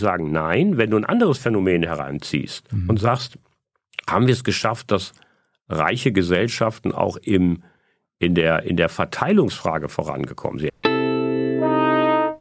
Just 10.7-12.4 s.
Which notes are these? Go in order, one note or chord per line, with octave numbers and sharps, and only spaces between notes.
C3 E4 A4
D#4